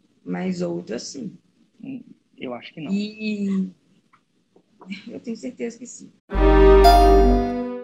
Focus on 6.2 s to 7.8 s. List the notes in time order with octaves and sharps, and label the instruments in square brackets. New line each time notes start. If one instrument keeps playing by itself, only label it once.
[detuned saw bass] G1 [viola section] G3 D#4
[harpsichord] F5
[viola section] B3